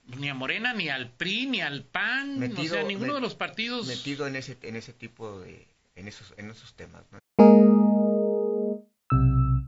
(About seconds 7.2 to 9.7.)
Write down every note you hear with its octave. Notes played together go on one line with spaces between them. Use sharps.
G#3 A#3 G#4 A#4 D#5
B1 C3 E6